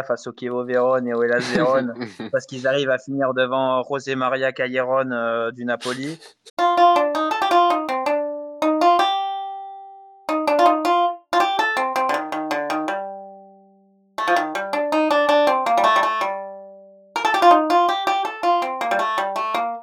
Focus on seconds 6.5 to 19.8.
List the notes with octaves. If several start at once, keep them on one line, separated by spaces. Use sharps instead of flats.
F4
F4
D4
D#4
A4
G4
F4
D#4
C4
D4
D#4
F4
G4
D#4
D4
F4
D#4
F4
F4
G4
A4
C4
C4
D3
D#3
D#3
D3
D#3
G3
A3
F3
D#3
G3
D4
D#4
D4
D4
C4
A#3
G3
A3
G3
A3
G3
A#4
A4
G4
F4
D#4
F4
G4
G4
A4
F4
C4
A#3
G3
A3
G3
A3
A#3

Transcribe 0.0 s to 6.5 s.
face au Chievo Vérone et au Hellas Vérone parce qu'ils arrivent à finir devant José Maria Calleron euh, du Napoli.